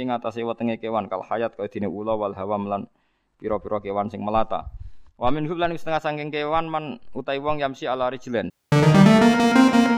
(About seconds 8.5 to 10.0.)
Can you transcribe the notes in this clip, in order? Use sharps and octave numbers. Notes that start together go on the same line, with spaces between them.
D3
D#3
G3
A3
A#3
A#3
C4
A#3